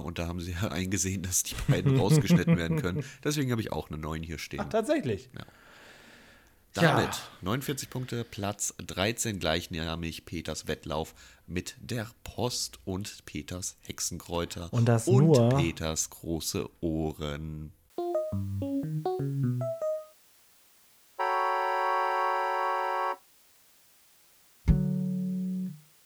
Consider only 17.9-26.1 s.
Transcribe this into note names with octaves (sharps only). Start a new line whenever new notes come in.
F4
D#5
G2
C#4
D#3
F#4
C#3
B2
E5
D#5
F#4 A4 C#5 G5 A#5 B5
D3 F#3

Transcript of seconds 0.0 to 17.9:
Und da haben sie ja eingesehen, dass die beiden rausgeschnitten werden können. Deswegen habe ich auch eine 9 hier stehen. Tatsächlich. Damit Ja. 49 Punkte, Platz 13 gleichnamig Peters Wettlauf mit der Post und Peters Hexenkräuter Und das nur- Peters große Ohren.